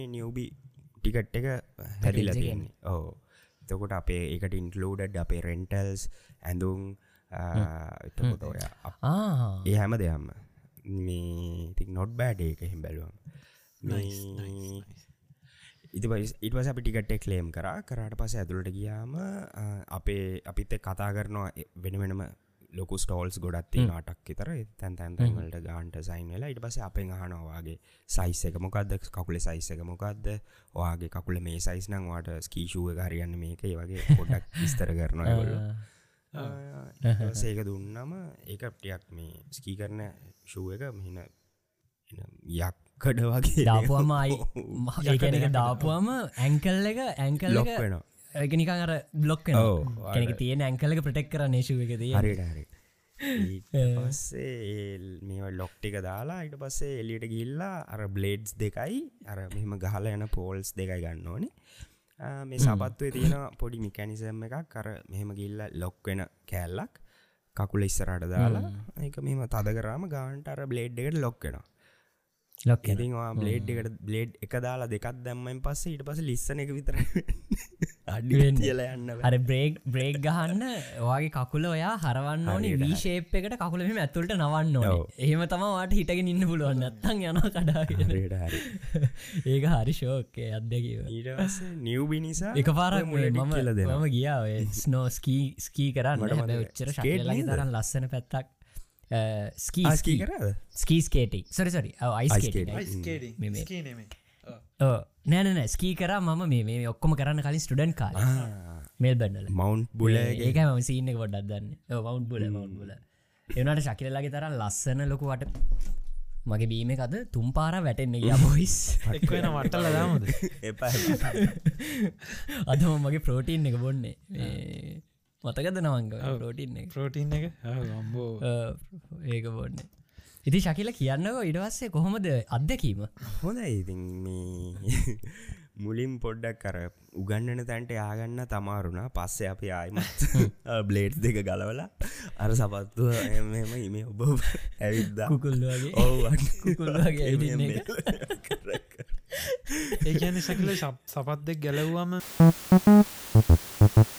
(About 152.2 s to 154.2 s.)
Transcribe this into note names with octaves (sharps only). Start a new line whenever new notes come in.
E3
F#3
G#3
A2
E2
G#2
A2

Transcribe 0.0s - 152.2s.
නියවබි ටිකට් එක හැදිල තියෙන්නේ. ඕ එතකොට අපේ එකට ඉන්කලෝඩඩ් අපේ රෙන්ටල්ස් ඇඳුම් එතකොට ඔය ඒ හැම දෙයම්ම මේ ඉතින් නොට් බෑඩ එක හිම් බැලුවම්. ඉටවස අපි ටිකට්ටෙක් ලේම් කරා. කරාට පස ඇතුළට ගියාම අපේ අපිත් එක්ක කතා කරනවා වෙන වෙනම ලොකු ස්ටෝල්ස් ගොඩත්ති නාටක් තර තැන් තැන්තැන්වලට ගාන්ට සයින් වෙලා ඉට පස අපෙන් අහනවාගේ සයිස් එක මොකක්ද කකුල සයිස් එක මොකක්ද ඔයාගේ කකුල මේ සයිස් නං වාට ස්කීෂුව හරියන්න මේක. ඒ වගේ පොඩක් විස්තර කරනවා ගොල්ල සේක දුන්නම ඒකටයක් මේ ස්කී කරන ශුව එක මෙන යක්කඩ වගේ. දාපුවම ඒකන එක දාපුවම ඇංකල් එක ඇංකල් ලොක් වෙනවා. එක නිකන් අර බ්ලොක් කෙනෙක තියෙන ඇංකල එක ප්‍රටෙක් කර නේශුව එක තිය හරිට හරි ඊට පස්සේ මේ ලොක්ටික දාලා ඉට පස්සේ එලියට ගිල්ලා අර බ්ලේඩ්ස් දෙකයි අර මෙහෙම ගහල යන පෝල්ස් දෙකයි ගන්න ඕනේ මේ සපත්තුවේ තියෙන පොඩි මිකැනිසම් එකක්. කර මෙහෙම ගිල්ල ලොක් වෙන කෑල්ලක්. කකුල ඉස්සරට දාලා එක මෙම තද කරාම ගාන්ට අර බ්ලේඩ් එකට ලොක්කෙනවා ලොක් ඉතිවා බ්ලේඩ් එකට බ්ලේඩ් එක දාලා දෙකත් දැම්මයින් පස්සේ ඊට පස ලිස්සන එක විතර අඩිවෙන් තියල යන්න. අර බ්‍රේක් බ්‍රේක් ගහන්න ඔයාගේ කකුල ඔයා හරවන්න ඕනි. වීශේප් එකට කකුලම ඇතුළට නවන්න ඔව්. එහෙම තමවාට හිටගෙන ඉන්න පුළුවන්. නැත්තන් යන හරි ඒක හරි ශෝකය අත්දැකිව ඊට නිව්බි නිසා එක පාරක් මම කියල දෙනවා. මම ගියා. ඔය ස්නෝ ස්කී ස්කී කරන්න. මට මතකයි. ඔච්චර ස්කේට් ශකලගේ නේද? තරන් ලස්සන පැත්තක් ස්කී ආ, ස්කී කරාද? ස්කී ස්කේටි සරි සරි Ice skating. අයිස්කේටි නෑනන ස්කී කර ම මේ මේ ඔක්කොම කරන්න කලින් ස්ටඩන් කාල මේල් බැඩල මවන්් බුල ඒක ම සිීන්න ගොඩක් දන්න. මවන්් බුල මවන්් බුල එවනට ශකිලලගේ තරම් ලස්සන ලොකුවට මගේ බීම එකද තුම් පාර වැටෙන්නේ ගිය බොයිස් එක්වෙන වටල දාමද? එපා අදම මගේ ප්‍රෝටීන් එක බොන්නේ මතකද නවංග ප්‍රෝටීන් එක. ප්‍රෝටීන් එක? ගම්බෝ ඒක බොන්න. ඉති ශකිල කියන්නක ඉඩවස්සේ කොහොමද අත්දැකීම? හොඳ ඉතින් මේ මුලින් පොඩ්ඩක් කර උගන්නන තැන්ට යාගන්න තමාරුණා පස්සේ අපි ආයමත් බ්ලේඩ් දෙක ගලවලා අර සපත්තුව එම ඉම ඔබ ඇවිද්දා. කුකුල්ලගේ ඔව් කුකුල්ලගේ ඇවිදින්න එක. ඒකන සැකල සපත් දෙක් ගැලව්වම